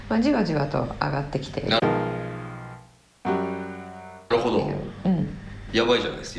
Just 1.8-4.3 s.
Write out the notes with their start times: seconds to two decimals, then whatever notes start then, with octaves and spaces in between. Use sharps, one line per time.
1.82 B1 D#3 F3 G#3 A#4
3.25 F#2 F#3 G3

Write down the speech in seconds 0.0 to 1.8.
まあ、じわじわと上がってきているっていう。